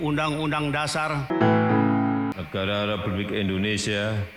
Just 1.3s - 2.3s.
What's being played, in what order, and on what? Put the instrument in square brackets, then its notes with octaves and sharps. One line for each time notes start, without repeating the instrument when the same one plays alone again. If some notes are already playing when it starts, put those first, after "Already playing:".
Already playing: [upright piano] E3 F#3 [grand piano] E4
[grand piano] A2 [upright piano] E3
[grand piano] A2 [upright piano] C#3